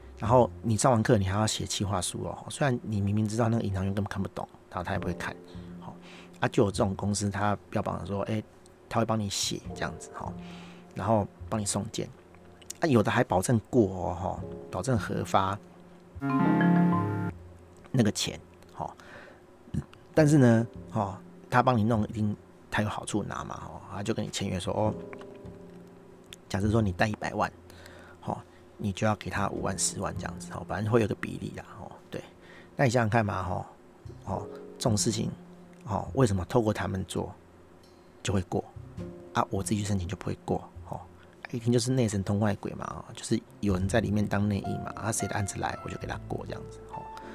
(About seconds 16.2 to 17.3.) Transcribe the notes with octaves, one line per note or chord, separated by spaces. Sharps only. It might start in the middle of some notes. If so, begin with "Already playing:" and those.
Already playing: C#3
C4
F3
D#3 G#3
F3
F3
G#2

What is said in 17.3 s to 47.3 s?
那个钱，哈。但是呢，哈，他帮你弄一定他有好处拿嘛，哦，他就跟你签约说，哦，假设说你贷一百万，哈，你就要给他五万、十万这样子，哈，反正会有个比例啦，哦，对。那你想想看嘛，哈，哦，这种事情，哦，为什么透过他们做就会过，啊，我自己去申请就不会过？哦一听就是内神通外鬼嘛，哦就是有人在里面当内应嘛，啊，谁的案子来我就给他过这样子，哦，